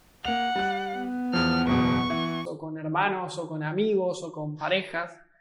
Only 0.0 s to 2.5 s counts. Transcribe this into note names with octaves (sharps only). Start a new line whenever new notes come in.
A#3 F#5 F7
G3 F#6
B3
E2 F3 F6
F#1 E2 B2 C#6
E3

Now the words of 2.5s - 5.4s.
o con hermanos o con amigos o con parejas.